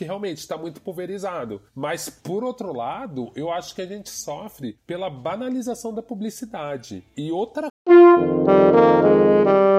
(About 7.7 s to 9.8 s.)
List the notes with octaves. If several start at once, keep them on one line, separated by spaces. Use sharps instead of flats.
F4
F2 D#3
G3
A#3
G#3
G3